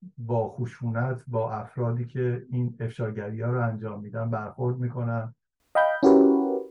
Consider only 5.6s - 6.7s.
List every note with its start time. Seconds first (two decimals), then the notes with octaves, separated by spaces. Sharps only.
5.75 D#5 F5 G5 B5 G6
6.03 C#4 E4 F#4 G4 A#4 B4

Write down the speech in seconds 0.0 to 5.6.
با خشونت با افرادی که این افشاگری ها رو انجام میدن برخورد می‌کنن